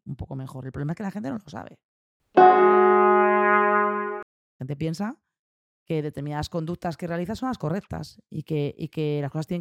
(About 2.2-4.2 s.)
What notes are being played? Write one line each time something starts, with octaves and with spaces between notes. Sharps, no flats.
G#3 F#4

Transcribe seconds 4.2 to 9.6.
La gente piensa que determinadas conductas que realiza son las correctas y que, y que las cosas tienen